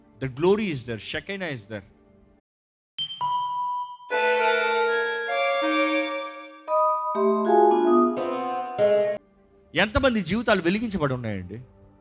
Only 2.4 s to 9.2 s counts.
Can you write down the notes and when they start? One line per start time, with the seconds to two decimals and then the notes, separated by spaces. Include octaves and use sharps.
2.98 G7
3.21 B5
4.11 A3 B4 A5
4.40 A#4
4.89 G#6
5.29 C#5 F5 D6
5.62 D#4
6.68 D#5 B5 D#6
7.15 A3 G4 E5 C6
7.45 F4 F#4 G#4 F5 G#5 A5
7.71 B3 D4 F4
7.85 E5 D#6
8.17 B3 C4 F4
8.79 G#3 A3